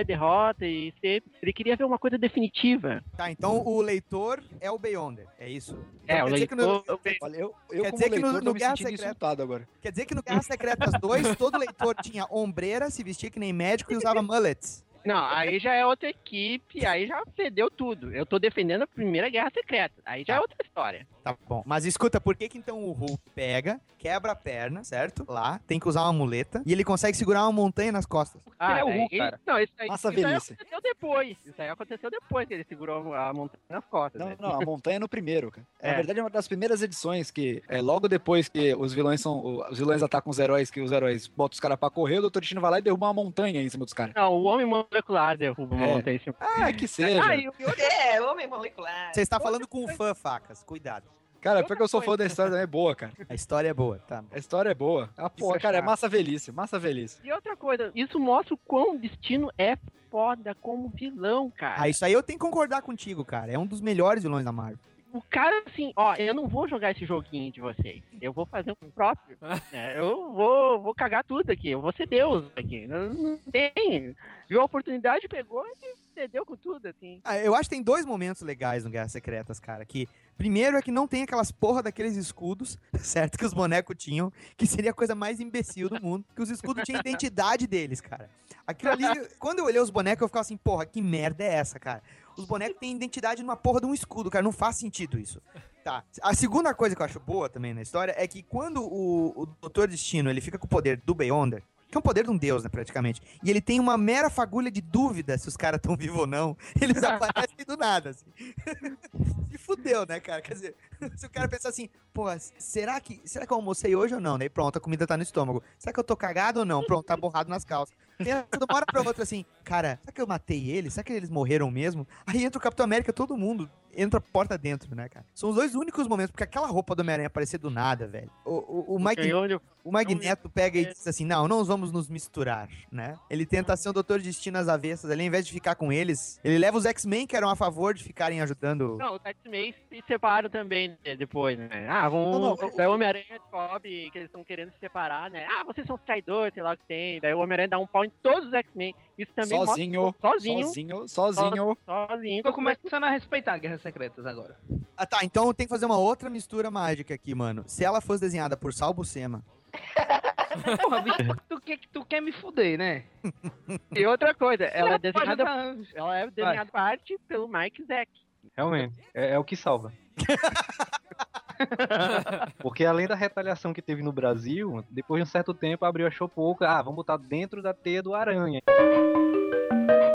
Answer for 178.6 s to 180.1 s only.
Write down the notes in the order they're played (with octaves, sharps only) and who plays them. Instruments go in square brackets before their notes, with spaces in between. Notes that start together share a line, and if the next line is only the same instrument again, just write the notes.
[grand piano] C#5
[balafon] D#4 [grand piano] D5
[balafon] D#4
D#4
G4
B4
A#3
[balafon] B4 [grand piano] D#5